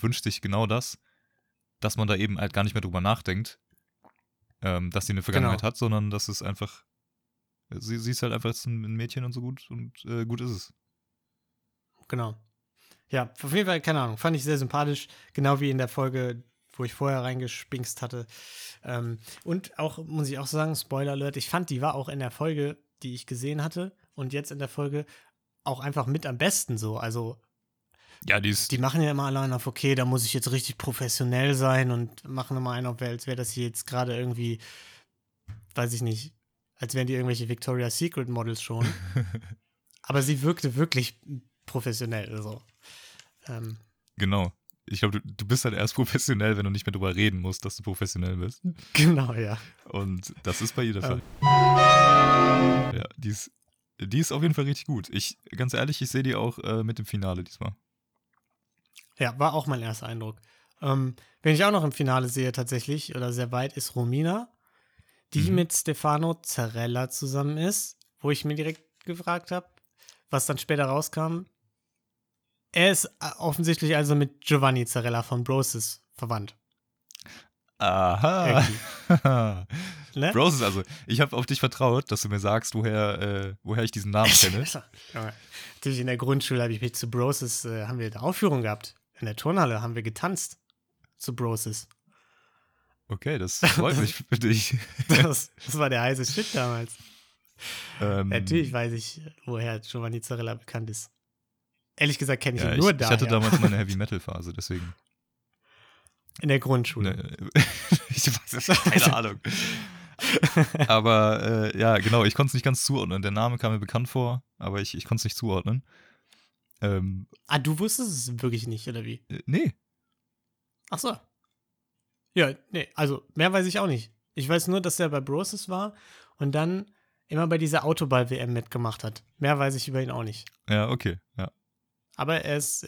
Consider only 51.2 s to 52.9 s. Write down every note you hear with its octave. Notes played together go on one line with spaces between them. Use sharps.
C#3 F4 F#4 F#5 B5 F6
E3 C#5 D#5 D#6
C3 F3 A3 D4 D#5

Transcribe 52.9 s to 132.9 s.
Ähm. ja. Die ist, die ist auf jeden Fall richtig gut. Ich, ganz ehrlich, ich sehe die auch äh, mit dem Finale diesmal. Ja, war auch mein erster Eindruck. Ähm, wenn ich auch noch im Finale sehe, tatsächlich, oder sehr weit, ist Romina, die Mhm. mit Stefano Zarella zusammen ist, wo ich mir direkt gefragt habe, was dann später rauskam. Er ist äh, offensichtlich also mit Giovanni Zarella von Broses verwandt. Aha. Ne? Roses, also, ich habe auf dich vertraut, dass du mir sagst, woher, äh, woher ich diesen Namen kenne. Natürlich in der Grundschule habe ich mich zu Broses, äh, haben wir eine Aufführung gehabt. In der Turnhalle haben wir getanzt zu Broses. Okay, das freut mich für dich. Das, das war der heiße Shit damals. Ähm, Natürlich weiß ich, woher Giovanni Zarella bekannt ist. Ehrlich gesagt kenne ich ja, ihn ich, nur ich daher. hatte damals meine Heavy Metal Phase, deswegen. in der Grundschule. Ne, ich weiß es keine Ahnung. aber äh, ja, genau, ich konnte es nicht ganz zuordnen. Der Name kam mir bekannt vor, aber ich, ich konnte es nicht zuordnen. Ähm, Ah, du wusstest es wirklich nicht, oder wie? äh, nee, Ach so. Ja, nee, also mehr weiß ich auch nicht. Ich weiß nur, dass er bei Broses war und dann immer bei dieser Autoball-WM mitgemacht hat. Mehr weiß ich über ihn auch nicht. ja, okay, ja. Aber er ist,